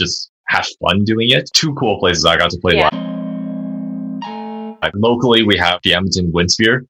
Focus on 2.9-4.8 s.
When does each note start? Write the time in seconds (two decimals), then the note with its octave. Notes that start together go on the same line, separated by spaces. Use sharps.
2.92 F3 G#3 C4 C#5 D#5
4.22 A3 G#5 A#5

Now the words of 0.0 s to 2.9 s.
Just have fun doing it. Two cool places I got to play yeah.